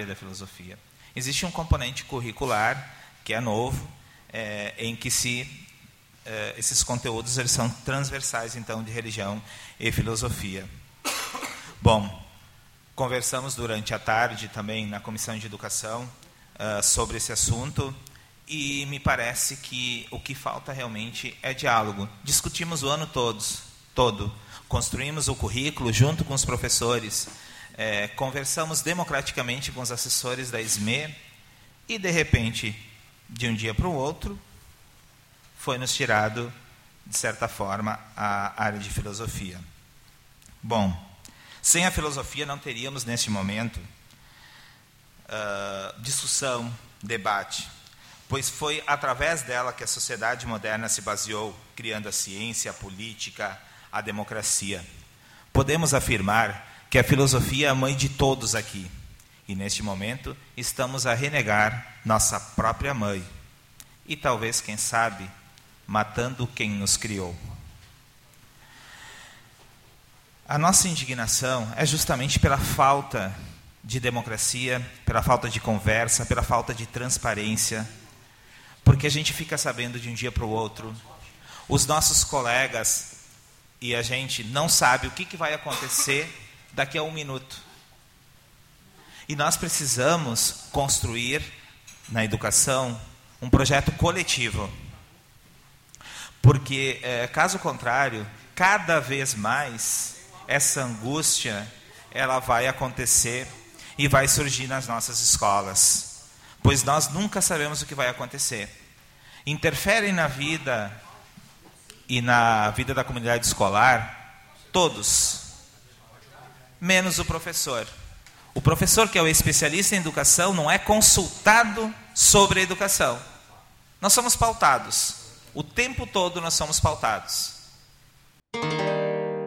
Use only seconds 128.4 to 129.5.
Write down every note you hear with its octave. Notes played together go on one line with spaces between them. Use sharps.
A#3
D#3
A#3
G3
D#4